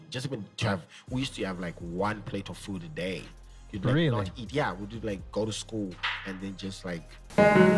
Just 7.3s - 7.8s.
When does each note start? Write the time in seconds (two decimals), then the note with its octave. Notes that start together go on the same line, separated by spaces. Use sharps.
7.38 G#3
7.55 F#3